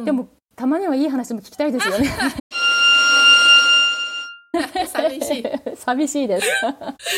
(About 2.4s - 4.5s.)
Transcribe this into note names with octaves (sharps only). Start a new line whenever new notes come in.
F6 F7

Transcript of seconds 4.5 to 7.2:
寂しい。寂しいです。